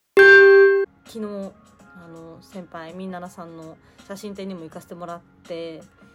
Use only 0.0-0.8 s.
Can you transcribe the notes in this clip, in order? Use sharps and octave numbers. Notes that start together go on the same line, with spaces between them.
G4 G6